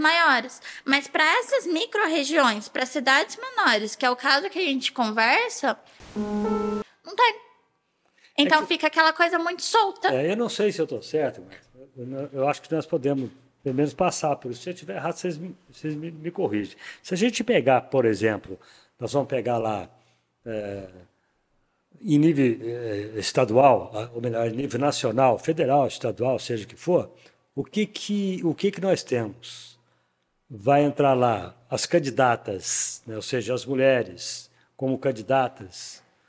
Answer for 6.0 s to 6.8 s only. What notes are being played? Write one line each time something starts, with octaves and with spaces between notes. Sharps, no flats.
G#3
G#3 A4